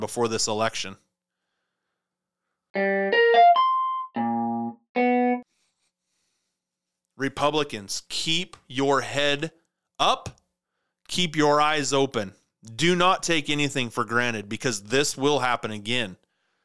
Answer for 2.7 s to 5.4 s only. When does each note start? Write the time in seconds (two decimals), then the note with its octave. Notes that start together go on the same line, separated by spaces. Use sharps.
2.75 G3
3.13 A#4
3.34 F5
3.56 C6
4.16 A#2
4.96 B3